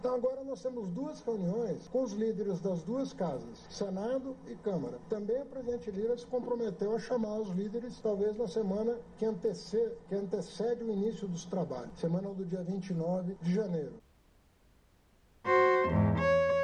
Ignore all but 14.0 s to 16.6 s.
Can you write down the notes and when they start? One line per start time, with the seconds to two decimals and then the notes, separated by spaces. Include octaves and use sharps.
15.46 F#4 C5
15.89 E2 G#2
16.19 C#5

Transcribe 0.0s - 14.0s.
Então, agora nós temos duas reuniões com os líderes das duas casas, Senado e Câmara. Também o presidente Lira se comprometeu a chamar os líderes, talvez na semana que antecede, que antecede o início dos trabalhos, semana do dia 29 de janeiro.